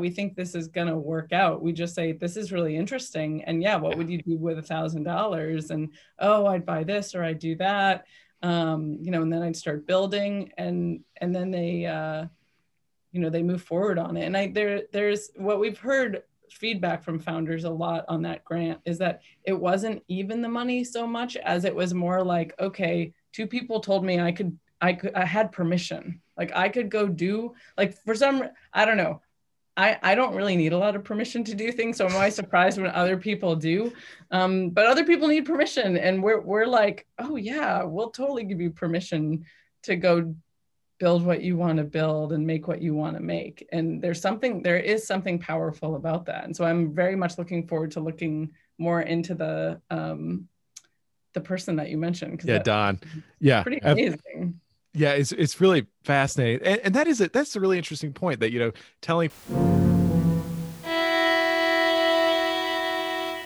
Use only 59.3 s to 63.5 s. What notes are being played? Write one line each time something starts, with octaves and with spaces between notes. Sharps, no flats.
G1 D2 C#3 F3 A3 A#3
E3
E4 F#4